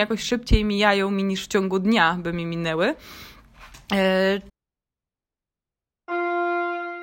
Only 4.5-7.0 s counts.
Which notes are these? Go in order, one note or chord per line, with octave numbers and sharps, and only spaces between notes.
F4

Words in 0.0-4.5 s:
jakoś szybciej mijają mi niż w ciągu dnia, by mi minęły. E,